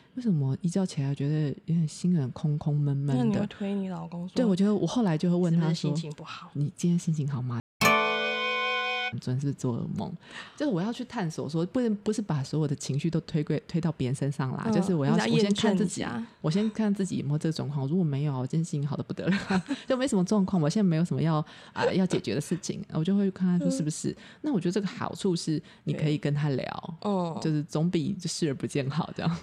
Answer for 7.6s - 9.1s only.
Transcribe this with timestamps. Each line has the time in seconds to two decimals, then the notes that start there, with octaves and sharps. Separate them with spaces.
7.81 A3 B4 D5 F#5 C6